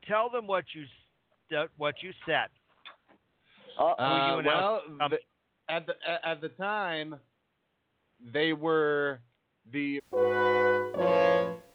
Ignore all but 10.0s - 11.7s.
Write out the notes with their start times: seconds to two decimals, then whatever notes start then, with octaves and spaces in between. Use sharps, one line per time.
10.13 G#2 F#4 B4
10.95 F#2 A2 F3 B4 C#5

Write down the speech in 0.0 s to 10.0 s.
tell them what you what you said. Uh, Uh, well, um, the, at the at- at the time, they were the